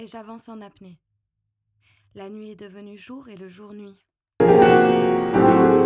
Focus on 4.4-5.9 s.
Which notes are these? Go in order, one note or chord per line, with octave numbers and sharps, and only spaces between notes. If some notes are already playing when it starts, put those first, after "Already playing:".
Already playing: C3 F3 A#3 C#4 G#4
G4
F#4
A2 F#3 A3 C4 G4
F#4
G#4